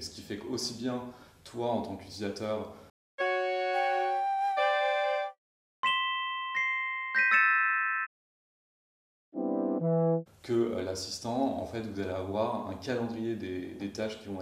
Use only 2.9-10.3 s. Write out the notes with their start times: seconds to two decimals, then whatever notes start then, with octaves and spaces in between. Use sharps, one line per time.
3.20 F#4 C#5
3.74 G5
4.57 C5 D5
5.83 C6 B6 E7 G7
6.55 A#6 C7
7.15 G6 A#6 B6 D#7
7.31 E6 A6 C#7 E7
9.35 G3 B3 C4 D4 E4
9.80 E3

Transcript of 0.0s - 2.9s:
Ce qui fait qu'aussi bien toi, en tant qu'utilisateur,